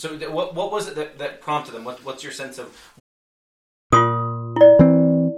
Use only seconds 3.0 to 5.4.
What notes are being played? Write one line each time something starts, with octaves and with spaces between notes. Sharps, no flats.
A#2 F4 C6 D#6
E4 D5
E3 C4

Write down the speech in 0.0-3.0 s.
So th- what what was it that, that prompted them? What, what's your sense of